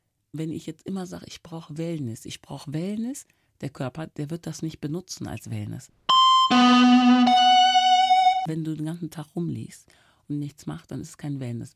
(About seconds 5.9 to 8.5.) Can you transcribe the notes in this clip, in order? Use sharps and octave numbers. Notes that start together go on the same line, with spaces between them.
C6
B3
F#5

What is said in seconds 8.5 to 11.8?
Wenn du den ganzen Tag rumliegst und nichts machst, dann ist es kein Wellness.